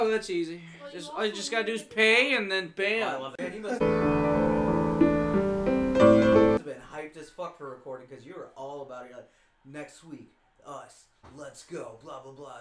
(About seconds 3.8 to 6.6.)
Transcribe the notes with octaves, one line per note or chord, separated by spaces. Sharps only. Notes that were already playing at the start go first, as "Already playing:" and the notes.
Already playing: E2 A3 D4 A4 B4
D3
D5
A3 C5
E2
D4
G3
C4
C5
A2 D5
C5
A2 A4